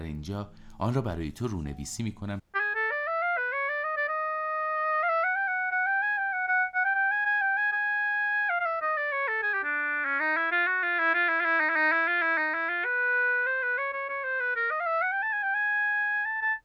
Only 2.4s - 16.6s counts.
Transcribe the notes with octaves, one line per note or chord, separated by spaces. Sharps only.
G4
G#4
A4
D5
E5
F5
B4
C#5
D5
D#5
D5
D#5
F5
E5
F#5
G5
F#5
F#5
G5
G#5
G5
F#5
F#5
F#5
G5
G5
G#5
G#5
G5
G#5
G#5
F5
F5
E5
D#5
D5
C#5
A4
G#4
G4
D4
C#4
D#4
E4
F4
F#4
F4
E4
F4
E4
F4
E4
D#4
E4
D#4
E4
F4
E4
D#4
E4
F4
B4
C5
B4
C#5
C#5
C#5
C5
B4
A#4
D#5
F5
E5
F#5
G5
A5
G#5
G5
G#5
A5
A5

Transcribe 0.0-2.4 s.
اینجا آن را برای تو رونویسی می کنم